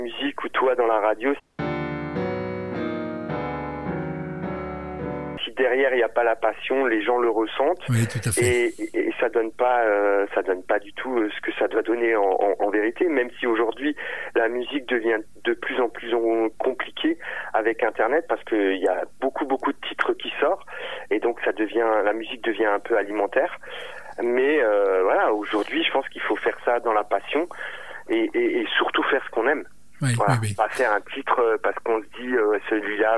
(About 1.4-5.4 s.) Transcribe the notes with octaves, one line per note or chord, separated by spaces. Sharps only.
D#2 D3 F3
G#2 F#3 B3
A#2 F3 A#3 D#4
D2 D3 G#3 B3
F2 D#3 F#3
D2 D3 F#3
D3 F#3 B3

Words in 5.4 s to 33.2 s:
si derrière il n'y a pas la passion, les gens le ressentent Oui, tout à fait. et, et ça donne pas, euh, ça donne pas du tout euh, ce que ça doit donner en, en, en vérité. Même si aujourd'hui la musique devient de plus en plus compliquée avec Internet parce qu'il y a beaucoup beaucoup de titres qui sortent et donc ça devient, la musique devient un peu alimentaire. Mais euh, voilà, aujourd'hui, je pense qu'il faut faire ça ça dans la passion et, et, et surtout faire ce qu'on aime. Oui, Voilà, oui, oui. pas faire un titre euh, parce qu'on se dit euh, celui-là